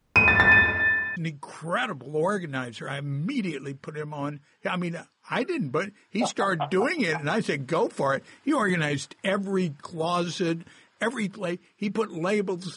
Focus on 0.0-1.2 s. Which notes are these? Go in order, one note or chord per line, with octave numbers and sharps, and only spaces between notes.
D#7
A6
A6
D#7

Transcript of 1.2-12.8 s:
an incredible organizer. I immediately put him on. I mean, I didn't, but he started doing it, and I said, "Go for it." He organized every closet, every place. He put labels